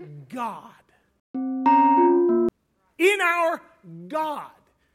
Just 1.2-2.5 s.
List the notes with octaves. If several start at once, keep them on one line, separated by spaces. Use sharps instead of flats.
C4
C#4 A#5
F4
A#3